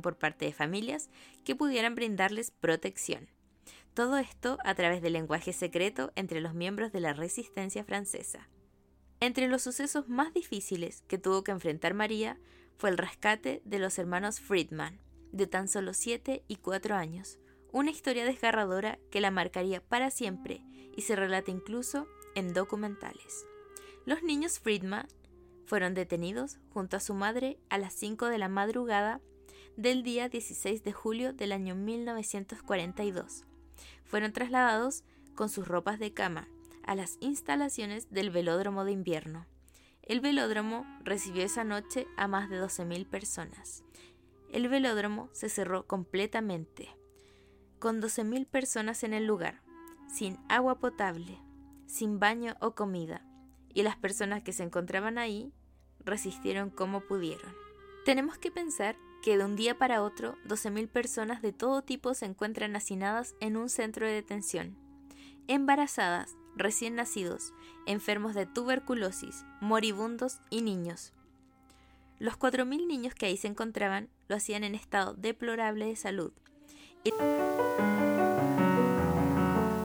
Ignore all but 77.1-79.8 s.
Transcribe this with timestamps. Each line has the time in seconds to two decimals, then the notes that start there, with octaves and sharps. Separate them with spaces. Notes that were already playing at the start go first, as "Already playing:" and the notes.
Already playing: A4
77.19 D4
77.38 F#4
77.59 B4
77.78 G#3
77.98 D4
78.18 F#4
78.38 C#3
78.58 F#3
78.77 B3
78.97 E2
79.17 C#3
79.37 F#3
79.55 A3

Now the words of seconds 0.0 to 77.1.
por parte de familias que pudieran brindarles protección. Todo esto a través del lenguaje secreto entre los miembros de la resistencia francesa. Entre los sucesos más difíciles que tuvo que enfrentar María fue el rescate de los hermanos Friedman, de tan solo 7 y 4 años, una historia desgarradora que la marcaría para siempre y se relata incluso en documentales. Los niños Friedman fueron detenidos junto a su madre a las 5 de la madrugada del día 16 de julio del año 1942 fueron trasladados con sus ropas de cama a las instalaciones del velódromo de invierno. El velódromo recibió esa noche a más de 12.000 personas. El velódromo se cerró completamente, con 12.000 personas en el lugar, sin agua potable, sin baño o comida, y las personas que se encontraban ahí resistieron como pudieron. Tenemos que pensar que de un día para otro 12.000 personas de todo tipo se encuentran hacinadas en un centro de detención. Embarazadas, recién nacidos, enfermos de tuberculosis, moribundos y niños. Los 4.000 niños que ahí se encontraban lo hacían en estado deplorable de salud, y